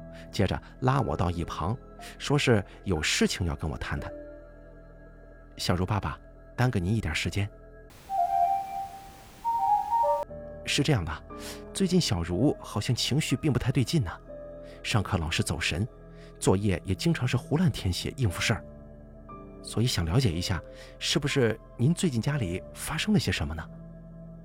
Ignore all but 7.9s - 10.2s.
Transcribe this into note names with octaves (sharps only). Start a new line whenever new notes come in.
G5
F5
G5
A#5
G5
G#5
A#5
D5